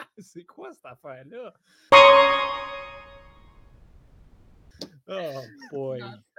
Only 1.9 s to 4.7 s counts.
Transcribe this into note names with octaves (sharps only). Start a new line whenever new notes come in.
C#5 A#5 C6 C#6 D#6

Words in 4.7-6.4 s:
Oh boy.